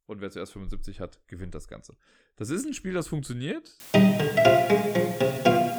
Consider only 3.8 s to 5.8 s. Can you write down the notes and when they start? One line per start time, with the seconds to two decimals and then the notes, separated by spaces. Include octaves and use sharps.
3.94 G3 D#4 D#5
4.20 D3
4.37 E5
4.45 C3 F4 F5
4.70 G#3
4.95 F3
5.21 C3
5.45 B2 F4 F5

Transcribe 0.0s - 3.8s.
Und wer zuerst 75 hat, gewinnt das Ganze. Das ist ein Spiel, das funktioniert.